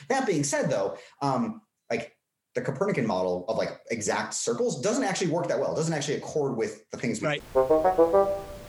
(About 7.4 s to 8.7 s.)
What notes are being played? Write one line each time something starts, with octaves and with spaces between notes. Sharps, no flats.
C3
D#3
F#3
E3
G3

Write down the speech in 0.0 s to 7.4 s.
That being said, though, um, like the Copernican model of like exact circles doesn't actually work that well. It doesn't actually accord with the things we right.